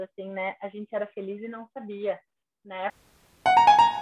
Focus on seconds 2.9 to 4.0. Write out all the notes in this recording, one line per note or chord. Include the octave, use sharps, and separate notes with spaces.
F#5
A#5
G#5
A#5